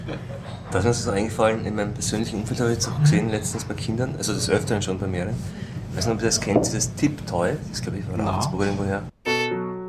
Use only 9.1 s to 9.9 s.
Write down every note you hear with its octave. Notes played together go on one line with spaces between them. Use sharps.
B2 A4
F#3